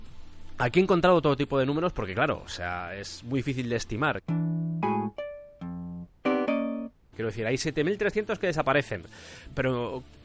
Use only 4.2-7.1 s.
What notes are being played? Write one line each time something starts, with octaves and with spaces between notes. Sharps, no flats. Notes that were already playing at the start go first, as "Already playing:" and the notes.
E3 D4
A2 G#3 F#4 G#4 G#5 B5
D5
F2
B3 C4 D#4 G4 D5
A#3 C#4 D5 D#5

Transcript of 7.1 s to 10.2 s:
Quiero decir, hay 7.300 que desaparecen, pero